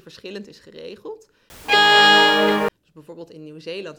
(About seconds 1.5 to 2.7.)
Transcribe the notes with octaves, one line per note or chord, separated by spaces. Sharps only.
D#3 G#3 D#4 G#4 A#4 D5